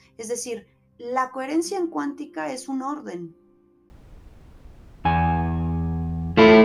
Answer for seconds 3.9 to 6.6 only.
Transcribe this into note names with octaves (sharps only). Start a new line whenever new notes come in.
E2 G#5
A3 E4 F4 A4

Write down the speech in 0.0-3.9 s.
Es decir, la coherencia en cuántica es un orden.